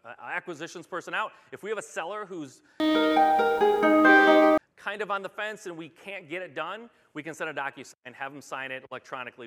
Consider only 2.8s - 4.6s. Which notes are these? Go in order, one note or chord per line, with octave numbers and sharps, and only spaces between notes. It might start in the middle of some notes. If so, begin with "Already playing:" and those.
Already playing: D#4
A#4
G5
A#4
G#4
D#4
G4 C5
D#4